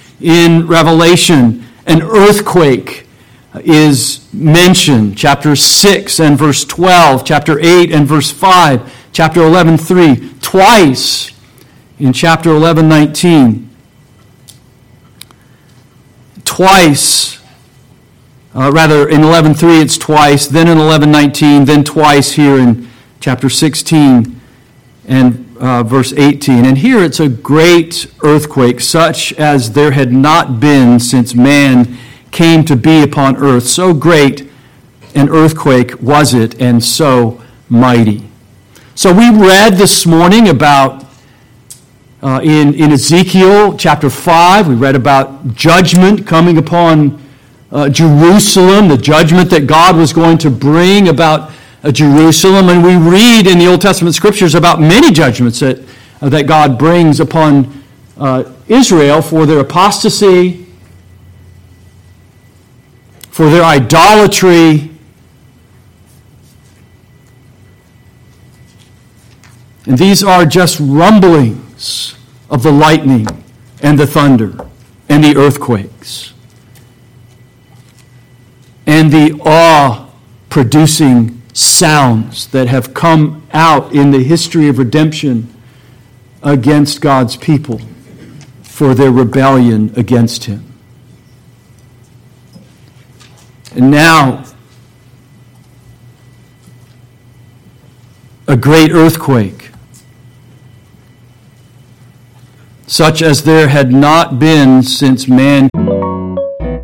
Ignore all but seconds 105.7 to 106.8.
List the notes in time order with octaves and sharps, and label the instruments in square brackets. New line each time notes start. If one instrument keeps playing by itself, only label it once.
[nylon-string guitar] F#2 F#3 [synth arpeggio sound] E3 A3
[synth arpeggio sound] B4 D5
A#5 C#6
C#5
[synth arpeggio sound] A#1 [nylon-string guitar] D#3 E3 B3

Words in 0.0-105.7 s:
in Revelation, an earthquake is mentioned. Chapter 6 and verse 12, chapter 8 and verse 5, chapter 11, 3. Twice in chapter 11, 19. Twice uh, rather, in 11.3 it's twice, then in 11.19, then twice here in chapter 16 and uh, verse 18. And here it's a great earthquake, such as there had not been since man came to be upon earth. So great an earthquake was it, and so mighty. So we read this morning about uh, in, in Ezekiel chapter 5, we read about judgment coming upon uh, Jerusalem, the judgment that God was going to bring about uh, Jerusalem. And we read in the Old Testament scriptures about many judgments that, uh, that God brings upon uh, Israel for their apostasy, for their idolatry. And these are just rumblings of the lightning and the thunder and the earthquakes and the awe producing sounds that have come out in the history of redemption against God's people for their rebellion against Him. And now, a great earthquake, such as there had not been since man